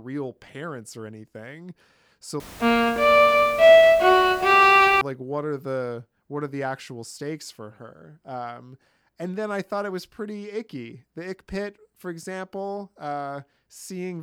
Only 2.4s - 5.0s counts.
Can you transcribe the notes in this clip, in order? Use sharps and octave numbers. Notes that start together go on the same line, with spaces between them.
A#3
D5
E5
F#4
G4